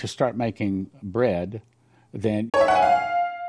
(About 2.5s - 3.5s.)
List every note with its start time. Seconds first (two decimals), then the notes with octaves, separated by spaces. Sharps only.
2.54 C#5
2.61 E5
2.68 F#5
2.75 G#5
2.82 F5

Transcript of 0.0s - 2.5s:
to start making bread, then